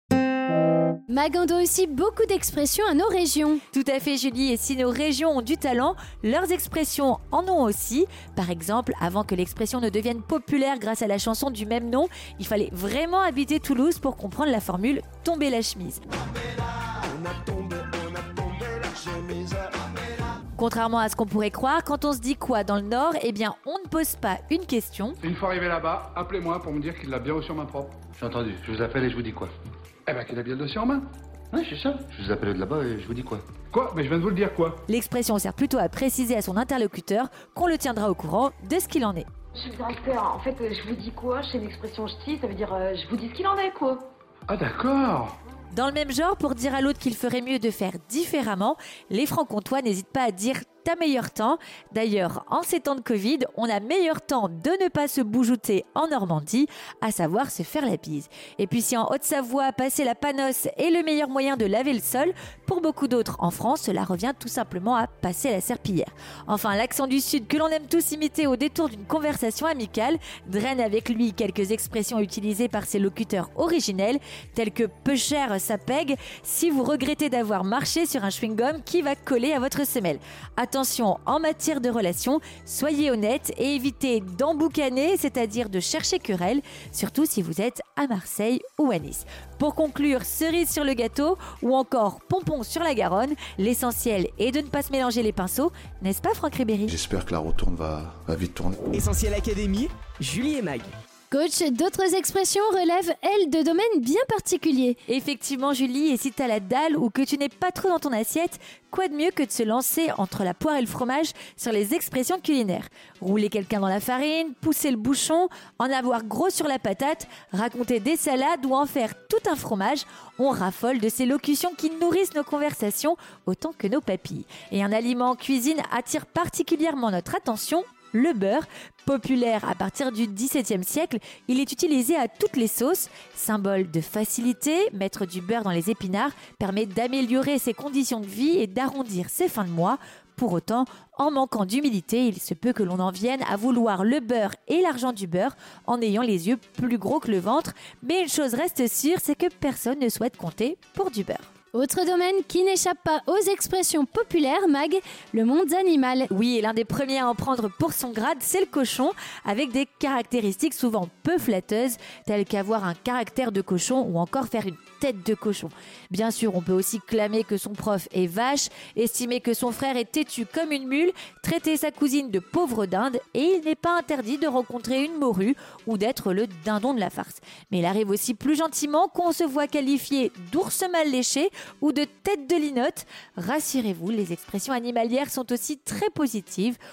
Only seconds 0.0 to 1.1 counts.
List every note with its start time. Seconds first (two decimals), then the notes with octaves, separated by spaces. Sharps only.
0.11 C4
0.49 E3 D#5